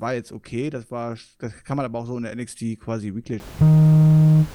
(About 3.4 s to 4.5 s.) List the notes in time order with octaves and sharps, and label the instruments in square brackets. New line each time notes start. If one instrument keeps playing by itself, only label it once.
[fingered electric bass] D#3